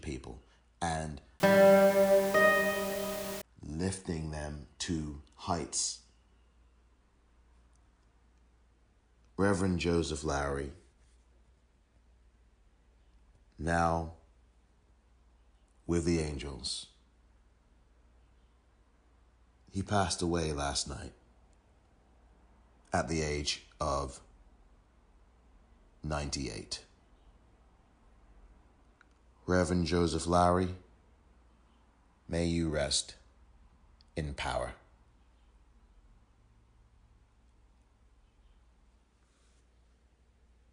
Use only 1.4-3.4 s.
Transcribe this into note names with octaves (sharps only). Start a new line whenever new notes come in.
G3
D#5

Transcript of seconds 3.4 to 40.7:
lifting them to heights. Reverend Joseph Lowery, now with the angels. He passed away last night at the age of 98. Reverend Joseph Lowery, may you rest in power.